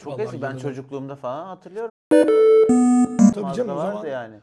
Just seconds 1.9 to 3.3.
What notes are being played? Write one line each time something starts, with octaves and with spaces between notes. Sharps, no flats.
D#4 B4 D5
A4
B3
G3 G#3 A#3